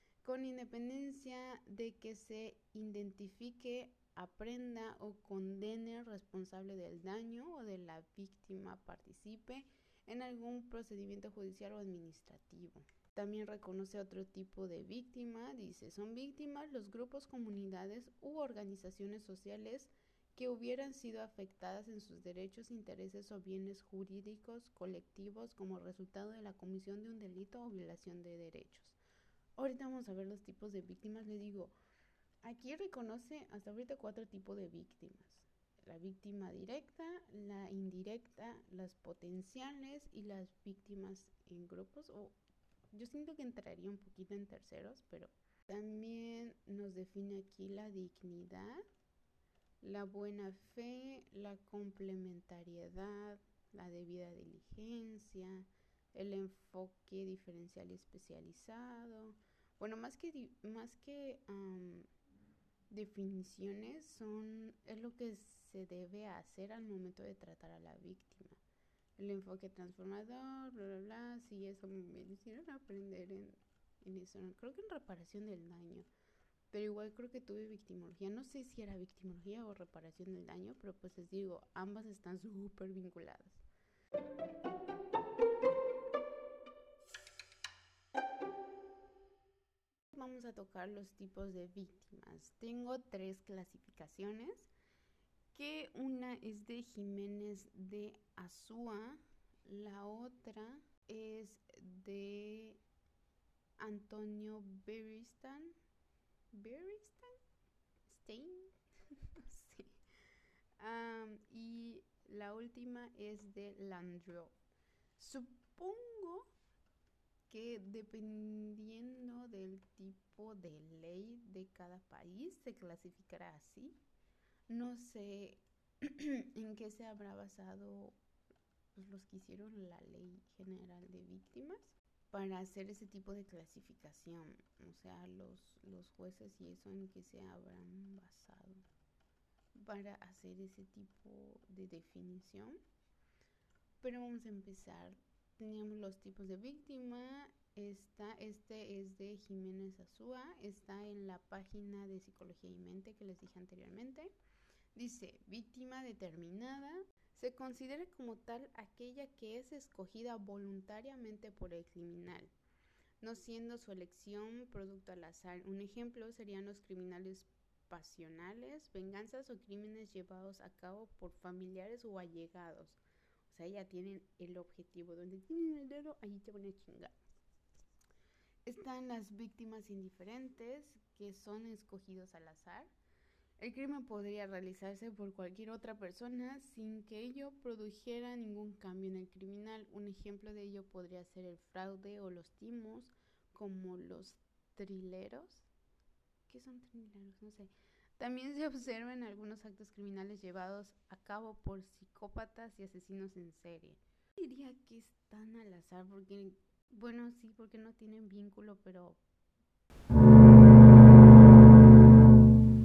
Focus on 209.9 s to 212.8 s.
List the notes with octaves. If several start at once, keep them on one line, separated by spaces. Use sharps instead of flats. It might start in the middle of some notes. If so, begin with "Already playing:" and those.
D2 B2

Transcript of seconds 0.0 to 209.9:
con independencia de que se identifique, aprenda o condene al responsable del daño o de la víctima participe en algún procedimiento judicial o administrativo. También reconoce otro tipo de víctima, dice, son víctimas los grupos, comunidades u organizaciones sociales que hubieran sido afectadas en sus derechos, intereses o bienes jurídicos colectivos como resultado de la comisión de un delito o violación de derechos. Ahorita vamos a ver los tipos de víctimas. Le digo, aquí reconoce hasta ahorita cuatro tipos de víctimas la víctima directa, la indirecta, las potenciales y las víctimas en grupos. O yo siento que entraría un poquito en terceros, pero también nos define aquí la dignidad, la buena fe, la complementariedad, la debida diligencia, el enfoque diferencial y especializado. Bueno, más que, más que definiciones son es lo que se debe hacer al momento de tratar a la víctima. El enfoque transformador, bla, bla, bla, sí, eso me hicieron aprender en, en eso, creo que en reparación del daño, pero igual creo que tuve victimología, no sé si era victimología o reparación del daño, pero pues les digo, ambas están súper vinculadas. Vamos a tocar los tipos de víctimas. Tengo tres clasificaciones, que una es de Jiménez de Azúa, la otra es de Antonio Beristan. ¿Beristan? ¿Stein? y la última es de Landreau. Supongo que dependiendo del tipo de ley de cada país se clasificará así. No sé en qué se habrá basado pues, los que hicieron la ley general de víctimas para hacer ese tipo de clasificación. O sea, los, los jueces y eso en qué se habrán basado para hacer ese tipo de definición. Pero vamos a empezar teníamos los tipos de víctima. Está, este es de Jiménez Azúa, está en la página de Psicología y Mente que les dije anteriormente. Dice, víctima determinada se considera como tal aquella que es escogida voluntariamente por el criminal, no siendo su elección producto al azar. Un ejemplo serían los criminales pasionales, venganzas o crímenes llevados a cabo por familiares o allegados o sea, ya tienen el objetivo. Donde tienen el dedo, ahí te van a chingar. Están las víctimas indiferentes, que son escogidos al azar. El crimen podría realizarse por cualquier otra persona sin que ello produjera ningún cambio en el criminal. Un ejemplo de ello podría ser el fraude o los timos, como los trileros. ¿Qué son trileros? No sé. También se observan algunos actos criminales llevados a cabo por psicópatas y asesinos en serie. Diría que están al azar porque, bueno, sí, porque no tienen vínculo, pero